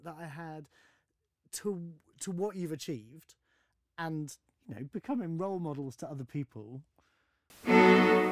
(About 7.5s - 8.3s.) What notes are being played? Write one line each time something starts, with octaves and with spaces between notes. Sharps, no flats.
F#3 B3 D#4 F#4 A4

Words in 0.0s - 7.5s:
that I had, to to what you've achieved, and you know becoming role models to other people.